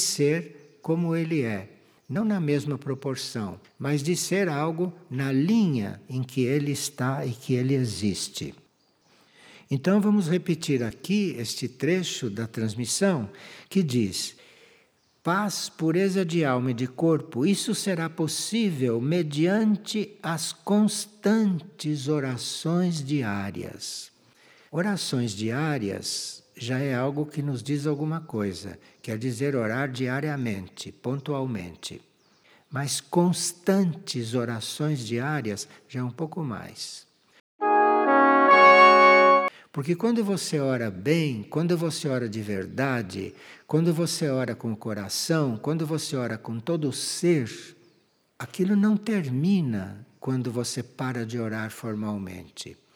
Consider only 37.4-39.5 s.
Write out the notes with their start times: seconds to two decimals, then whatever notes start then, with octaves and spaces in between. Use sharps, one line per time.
37.61 A#3 D#4 F#4 G#4 G#5
38.05 C#4 C#5
38.48 G#3 C#4 F#4 C#5 C#6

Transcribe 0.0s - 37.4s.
ser como ele é. Não na mesma proporção, mas de ser algo na linha em que ele está e que ele existe. Então vamos repetir aqui este trecho da transmissão que diz: Paz, pureza de alma e de corpo, isso será possível mediante as constantes orações diárias. Orações diárias já é algo que nos diz alguma coisa, quer dizer orar diariamente, pontualmente. Mas constantes orações diárias já é um pouco mais.